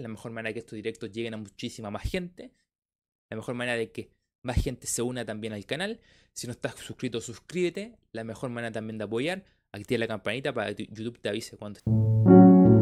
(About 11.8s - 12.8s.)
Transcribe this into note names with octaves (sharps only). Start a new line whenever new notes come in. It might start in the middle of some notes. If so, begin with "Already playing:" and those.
A2
F#3 C#4 F#4
A2